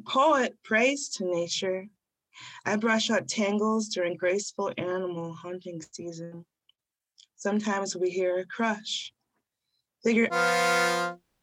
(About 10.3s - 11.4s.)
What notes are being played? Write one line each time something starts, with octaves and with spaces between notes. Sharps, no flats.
F3 B3 F4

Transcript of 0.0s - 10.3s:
poet prays to nature. I brush out tangles during graceful animal hunting season. Sometimes we hear a crush, figure